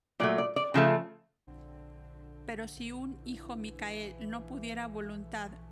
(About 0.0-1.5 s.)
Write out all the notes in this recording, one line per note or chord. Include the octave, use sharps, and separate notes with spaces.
A#2 F#3 A3 D5
D5
D5
C#3 F3 A3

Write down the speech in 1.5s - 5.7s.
Pero si un hijo Micael no pudiera voluntad